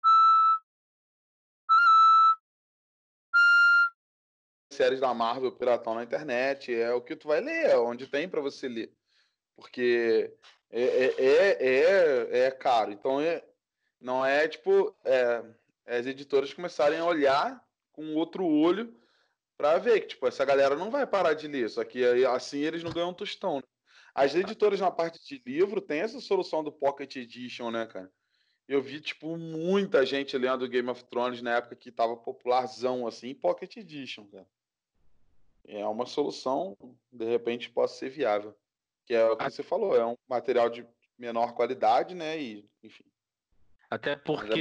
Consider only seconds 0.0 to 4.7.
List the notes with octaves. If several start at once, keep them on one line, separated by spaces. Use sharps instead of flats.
E6
E6
F6
E6
F6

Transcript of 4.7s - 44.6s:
séries da Marvel Piratão na internet. É o que tu vai ler, é onde tem para você ler. Porque é, é, é, é, é caro. Então, é, não é tipo é, as editoras começarem a olhar com outro olho para ver que tipo, essa galera não vai parar de ler. Só que assim eles não ganham um tostão. Né? As editoras na parte de livro tem essa solução do Pocket Edition, né, cara? Eu vi, tipo, muita gente lendo Game of Thrones na época que tava popularzão, assim, Pocket Edition, cara. É uma solução, de repente, pode ser viável. Que é o que você falou, é um material de menor qualidade, né? E, enfim. Até porque,